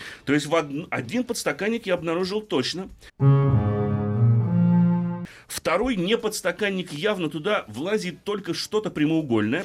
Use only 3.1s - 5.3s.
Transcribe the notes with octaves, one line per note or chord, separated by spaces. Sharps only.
C#3
G#2
A#2
F3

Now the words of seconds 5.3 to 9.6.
второй не подстаканник явно туда влазит только что-то прямоугольное.